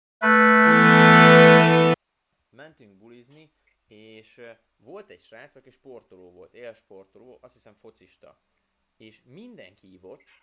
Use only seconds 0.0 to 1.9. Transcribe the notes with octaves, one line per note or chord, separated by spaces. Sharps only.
A3 B4
E3 B3 A4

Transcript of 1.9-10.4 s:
mentünk bulizni, és volt egy srác, aki sportoló volt, élsportoló, azt hiszem focista. És mindenki hívott,